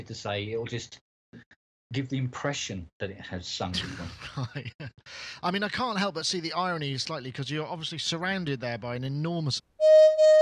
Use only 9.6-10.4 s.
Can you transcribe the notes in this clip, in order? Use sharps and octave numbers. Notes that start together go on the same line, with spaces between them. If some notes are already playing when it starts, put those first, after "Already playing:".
D#5
D#5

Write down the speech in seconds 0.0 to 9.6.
it to say. It'll just give the impression that it has sung right. I mean, I can't help but see the irony slightly because you're obviously surrounded there by an enormous